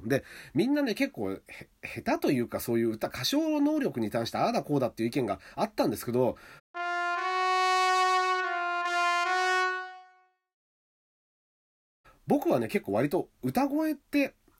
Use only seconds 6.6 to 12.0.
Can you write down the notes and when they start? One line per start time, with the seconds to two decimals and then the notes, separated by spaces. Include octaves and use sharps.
6.75 F4
7.17 F#4
8.43 F4
8.84 F4
9.25 F#4